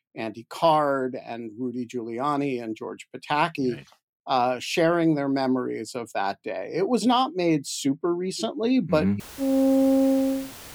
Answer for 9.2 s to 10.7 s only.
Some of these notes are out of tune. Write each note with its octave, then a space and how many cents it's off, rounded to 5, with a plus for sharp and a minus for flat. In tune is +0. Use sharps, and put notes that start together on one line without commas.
C4 +40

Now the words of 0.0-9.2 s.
Andy Card and Rudy Giuliani and George Pataki Right. uh, sharing their memories of that day. It was not made super recently, but Mhm.